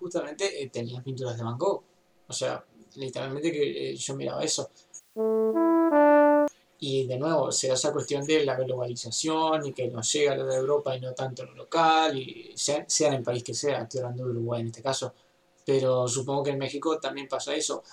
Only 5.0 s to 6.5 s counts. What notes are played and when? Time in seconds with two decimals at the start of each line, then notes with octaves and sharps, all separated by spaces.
5.17 A3
5.54 E4
5.91 D4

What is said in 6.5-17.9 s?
Y de nuevo, se da esa cuestión de la globalización y que nos llega a lo de Europa y no tanto lo local, y sea, en el país que sea, estoy hablando de Uruguay en este caso. Pero supongo que en México también pasa eso.